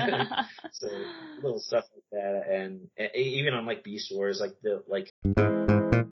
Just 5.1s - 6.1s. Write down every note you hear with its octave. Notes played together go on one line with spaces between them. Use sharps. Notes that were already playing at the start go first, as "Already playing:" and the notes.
G2
G#2 E3 G#3 C4 E4
G#2 E3 G#3 C4 E4
A#2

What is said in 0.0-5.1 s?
so little stuff like that and, and even on like Beast Wars, like the like